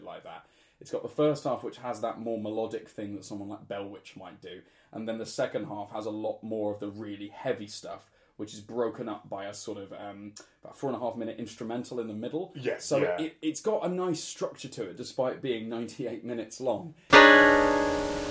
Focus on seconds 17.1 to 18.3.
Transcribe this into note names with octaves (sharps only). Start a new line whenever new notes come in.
D4 D#4 G#4 A#4 B4 C#5